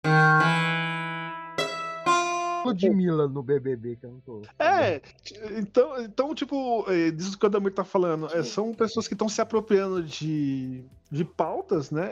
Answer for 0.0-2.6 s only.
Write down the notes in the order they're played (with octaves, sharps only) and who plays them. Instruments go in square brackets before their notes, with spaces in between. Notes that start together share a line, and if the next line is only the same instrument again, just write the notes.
[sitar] D#3
E3
E5
F4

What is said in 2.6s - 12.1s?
Ludmilla no BBB que eu não tô? É, então, então tipo, é, disso que o Adamir tá falando, é, são pessoas que estão se apropriando de, de pautas, né?